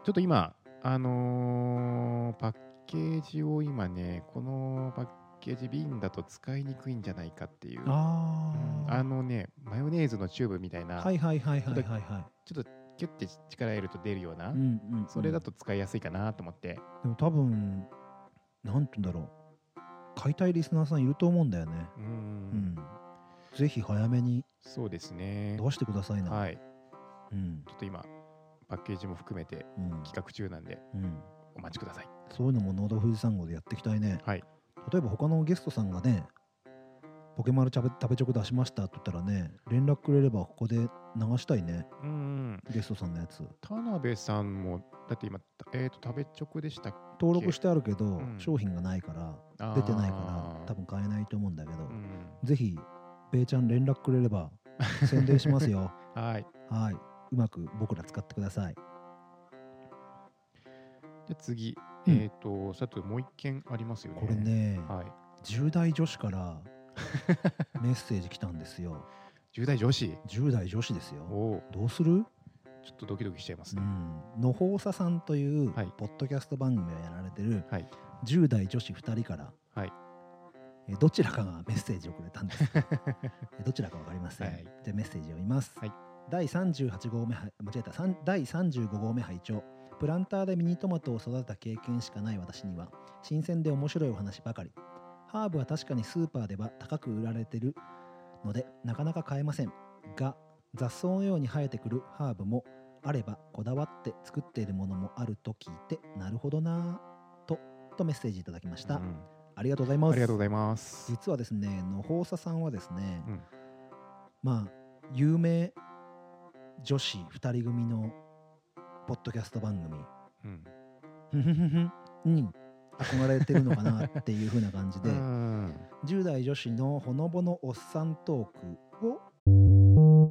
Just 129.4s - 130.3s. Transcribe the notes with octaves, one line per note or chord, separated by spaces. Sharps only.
G2
F#2
G2
D#3